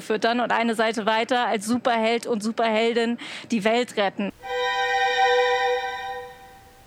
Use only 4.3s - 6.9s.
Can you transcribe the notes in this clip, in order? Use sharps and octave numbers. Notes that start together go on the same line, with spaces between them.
B4 G5 A#6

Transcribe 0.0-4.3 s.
füttern und eine Seite weiter als Superheld und Superheldin die Welt retten.